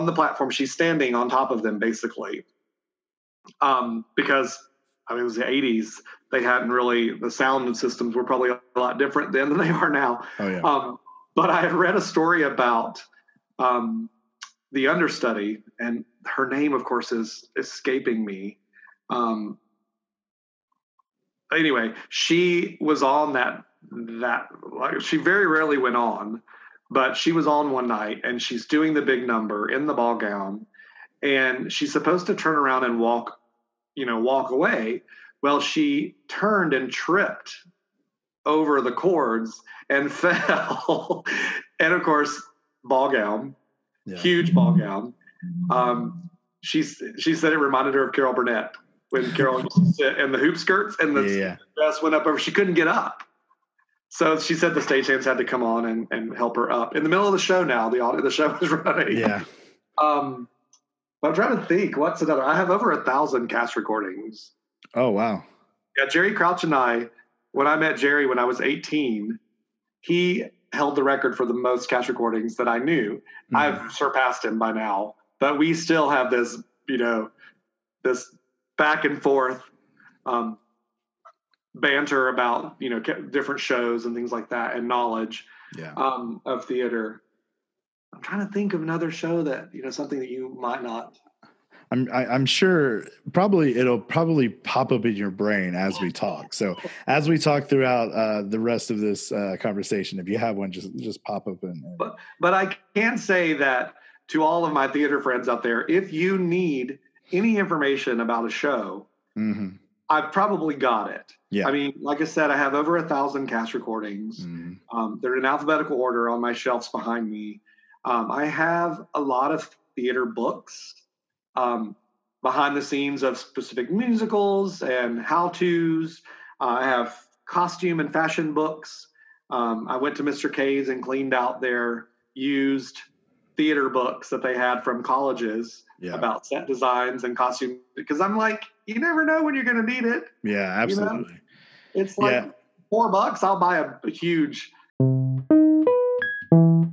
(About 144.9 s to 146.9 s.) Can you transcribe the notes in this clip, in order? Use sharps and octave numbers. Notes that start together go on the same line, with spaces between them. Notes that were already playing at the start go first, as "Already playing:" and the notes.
C3
D#4
B4
G#6
E3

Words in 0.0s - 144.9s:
the platform. She's standing on top of them basically. Um, because I mean, it was the 80s. They hadn't really, the sound systems were probably a lot different then than they are now. Oh, yeah. Um, but I had read a story about um, the understudy, and her name, of course, is escaping me. Um, anyway, she was on that that like she very rarely went on, but she was on one night and she's doing the big number in the ball gown and she's supposed to turn around and walk you know walk away. Well she turned and tripped over the cords and fell. And of course ball gown yeah. huge ball gown. Um, she's she said it reminded her of carol burnett when carol used to sit in the hoop skirts and the yeah. dress went up over. She couldn't get up so she said the stagehands had to come on and, and help her up in the middle of the show. Now the audio, the show is running. Yeah. Um, but I'm trying to think. What's another? I have over a thousand cast recordings. Oh wow. Yeah, Jerry Crouch and I, when I met Jerry when I was 18, he held the record for the most cast recordings that I knew. Mm. I've surpassed him by now, but we still have this, you know, this back and forth. Um, banter about you know different shows and things like that and knowledge yeah. um, of theater i'm trying to think of another show that you know something that you might not I'm I, am i am sure probably it'll probably pop up in your brain as we talk. So as we talk throughout uh, the rest of this uh, conversation, if you have one, just just pop up and. But but I can say that to all of my theater friends out there, if you need any information about a show, mm-hmm. I've probably got it. Yeah. I mean, like I said, I have over a thousand cast recordings. Mm. Um, they're in alphabetical order on my shelves behind me. Um, I have a lot of theater books um, behind the scenes of specific musicals and how to's. Uh, I have costume and fashion books. Um, I went to Mr. K's and cleaned out their used theater books that they had from colleges yeah. about set designs and costume because I'm like, you never know when you're going to need it. Yeah, absolutely. You know? It's like yeah. four bucks. I'll buy a, a, huge,